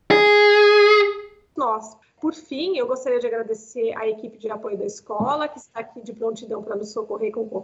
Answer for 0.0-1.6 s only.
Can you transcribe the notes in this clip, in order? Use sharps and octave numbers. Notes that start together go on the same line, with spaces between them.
G#4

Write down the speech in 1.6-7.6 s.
nós. Por fim, eu gostaria de agradecer à equipe de apoio da escola, que está aqui de prontidão para nos socorrer com